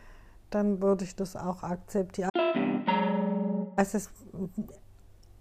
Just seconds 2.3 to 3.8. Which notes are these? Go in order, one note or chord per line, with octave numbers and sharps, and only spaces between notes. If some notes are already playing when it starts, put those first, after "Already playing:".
F4 E5
E2 G2 C3
F#3 G#3 A#5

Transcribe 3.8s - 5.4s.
Also es,